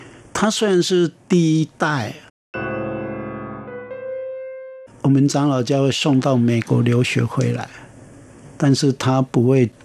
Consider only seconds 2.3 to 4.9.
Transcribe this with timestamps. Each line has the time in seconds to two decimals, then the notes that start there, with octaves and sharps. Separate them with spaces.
2.54 C#2 A2 F#4 C5 F#6 E7
3.67 B4
3.91 C5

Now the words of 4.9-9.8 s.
我们长老教会送到美国留学回来，但是他不会